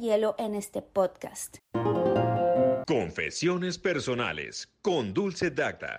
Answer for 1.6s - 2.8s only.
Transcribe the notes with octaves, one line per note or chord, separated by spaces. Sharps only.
A#2 F4
G#4
F3 F4
G4
A#2 F5
F3
C3